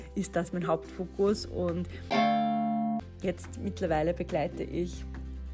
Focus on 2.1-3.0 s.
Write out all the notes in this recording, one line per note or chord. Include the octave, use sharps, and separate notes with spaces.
D2 A3 F5 G5